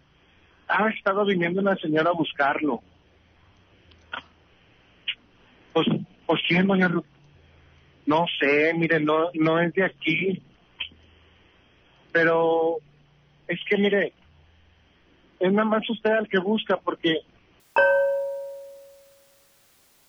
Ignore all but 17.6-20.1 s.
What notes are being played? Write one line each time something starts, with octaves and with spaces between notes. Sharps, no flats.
C#5 A#5